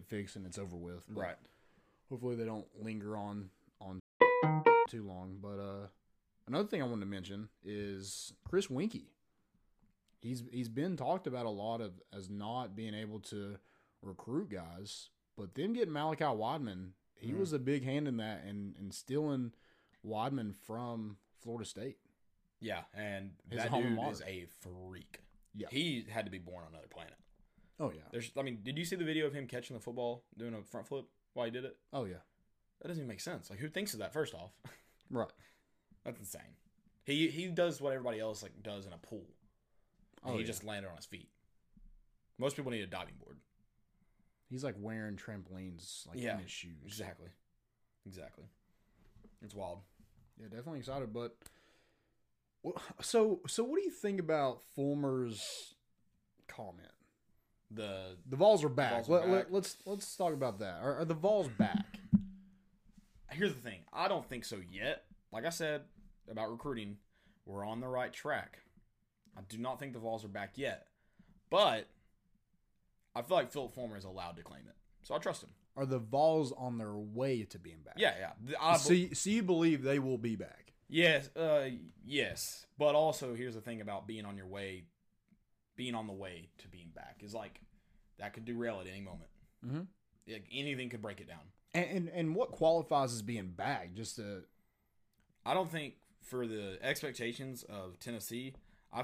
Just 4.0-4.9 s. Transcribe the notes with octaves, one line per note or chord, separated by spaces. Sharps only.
B4
D#3
A#4